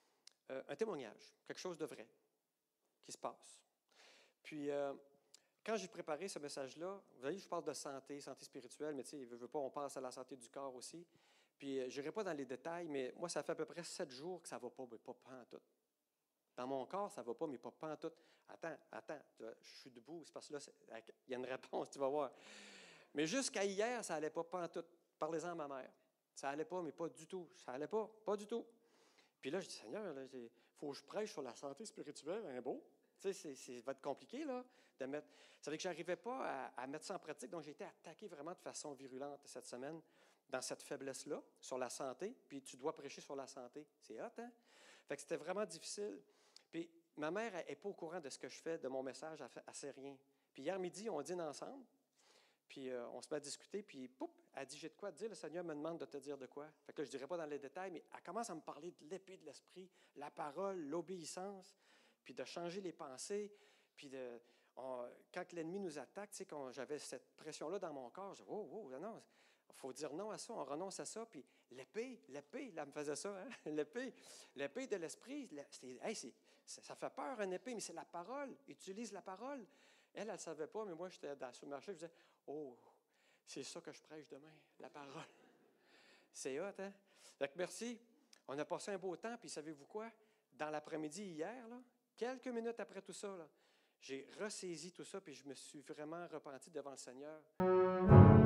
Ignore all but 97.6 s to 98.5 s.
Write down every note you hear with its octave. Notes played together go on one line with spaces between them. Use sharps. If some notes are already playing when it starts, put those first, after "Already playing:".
Already playing: F#3
G#1 F#2 C#3 A3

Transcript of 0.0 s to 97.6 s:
Euh, un témoignage, quelque chose de vrai qui se passe. Puis, euh, quand j'ai préparé ce message-là, vous voyez, je parle de santé, santé spirituelle, mais tu sais, veux pas, on passe à la santé du corps aussi. Puis, euh, je n'irai pas dans les détails, mais moi, ça fait à peu près sept jours que ça ne va pas, mais pas, en tout. Dans mon corps, ça ne va pas, mais pas, pas en tout. Attends, attends, je suis debout, c'est parce que là, il y a une réponse, tu vas voir. Mais jusqu'à hier, ça n'allait pas, pas en tout. Parlez-en à ma mère. Ça n'allait pas, mais pas du tout. Ça n'allait pas, pas du tout. Puis là, je dis, Seigneur, il faut que je prêche sur la santé spirituelle, un beau. Tu sais, ça va être compliqué, là, de mettre. Ça veut que je n'arrivais pas à, mettre ça en pratique, donc j'ai été attaqué vraiment de façon virulente cette semaine dans cette faiblesse-là, sur la santé, puis tu dois prêcher sur la santé. C'est hot, hein? Fait que c'était vraiment difficile. Puis ma mère n'est pas au courant de ce que je fais, de mon message, elle ne sait rien. Puis hier midi, on dîne ensemble, puis euh, on se met à discuter, puis poup, elle dit J'ai de quoi te dire, le Seigneur me demande de te dire de quoi. Fait que je ne dirai pas dans les détails, mais elle commence à me parler de l'épée de l'esprit, la parole, l'obéissance puis de changer les pensées, puis de, quand l'ennemi nous attaque, tu sais, quand j'avais cette pression-là dans mon corps, je dis, oh, oh, non, il faut dire non à ça, on renonce à ça, puis l'épée, l'épée, là, me faisait ça, hein? l'épée, l'épée de l'esprit, ça fait peur, une épée, mais c'est la parole, utilise la parole. Elle, elle ne savait pas, mais moi, j'étais sur le marché, je disais, oh, c'est ça que je prêche demain, la parole. C'est hot, hein? Donc, merci. On a passé un beau temps, puis savez-vous quoi? Dans l'après-midi hier, là, Quelques minutes après tout ça, j'ai ressaisi tout ça, puis je me suis vraiment repenti devant le Seigneur